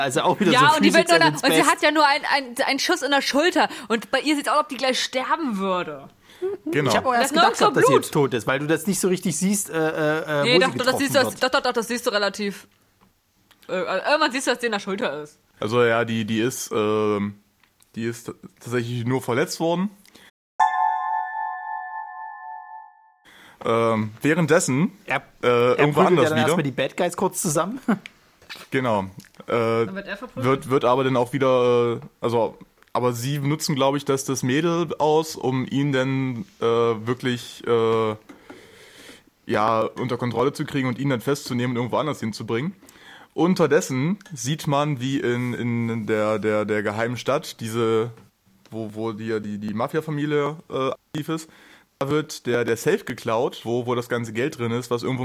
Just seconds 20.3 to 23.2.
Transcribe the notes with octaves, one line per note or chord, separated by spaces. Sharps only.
F#5 G#5 A5 C6 A6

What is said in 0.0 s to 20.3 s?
Also auch wieder so Ja, und, die wird nur, its und sie hat ja nur einen ein Schuss in der Schulter. Und bei ihr sieht es aus, als ob die gleich sterben würde. Genau. Ich habe auch Das erst nirgends gedacht, so dass sie jetzt tot ist, weil du das nicht so richtig siehst, äh, äh, Nee, wo doch, sie doch, das siehst du, doch, doch, doch, das siehst du relativ. Äh, also irgendwann siehst du, dass die in der Schulter ist. Also ja, die, die ist, ähm, die ist tatsächlich nur verletzt worden.